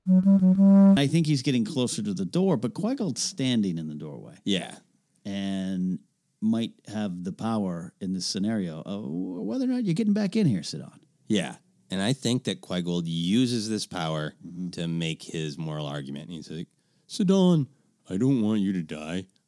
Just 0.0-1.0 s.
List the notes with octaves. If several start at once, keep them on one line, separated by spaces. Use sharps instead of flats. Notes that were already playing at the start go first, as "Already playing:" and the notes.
F#3
G3
F#3
G3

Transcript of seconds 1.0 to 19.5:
I think he's getting closer to the door. But Quiggold's standing in the doorway, Yeah. And might have the power in this scenario of whether or not you're getting back in here, Sidon. Yeah. And I think that Quiggold uses this power Mm-hmm. to make his moral argument. And he's like, Sidon, I don't want you to die.